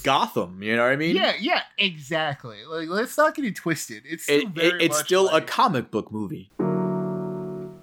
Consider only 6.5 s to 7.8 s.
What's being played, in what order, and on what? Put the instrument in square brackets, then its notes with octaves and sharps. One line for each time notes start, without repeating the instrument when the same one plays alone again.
[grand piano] D3 F#3 A#3 E4